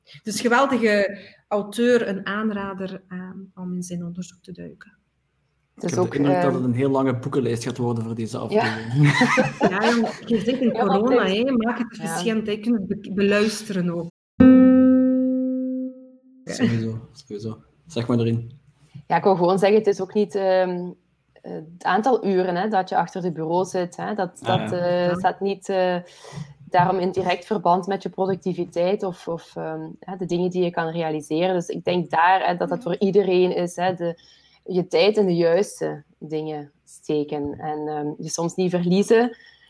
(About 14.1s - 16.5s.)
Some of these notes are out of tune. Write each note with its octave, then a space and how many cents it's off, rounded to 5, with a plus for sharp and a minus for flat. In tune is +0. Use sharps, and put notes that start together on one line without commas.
C4 -25